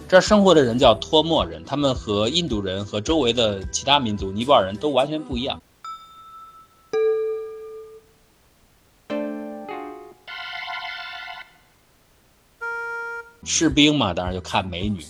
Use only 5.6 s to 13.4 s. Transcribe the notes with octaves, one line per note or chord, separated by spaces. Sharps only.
E6
A4
A3 D4 C5 D5 G5
F4 F#4 G#4
F5 F#5 A5 B5 C6
A#4